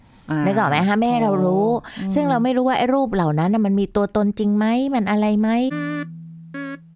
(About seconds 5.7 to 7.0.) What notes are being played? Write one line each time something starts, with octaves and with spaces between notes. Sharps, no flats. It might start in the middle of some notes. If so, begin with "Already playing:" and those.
Already playing: E3 B3 D4
C#4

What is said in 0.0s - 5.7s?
อ่านึกออกไหมฮะแม่เรารู้อืมซึ่งเราไม่รู้ว่าไอ้รูปเหล่านั้นน่ะมันมีตัวตนจริงไหมมันอะไรไหม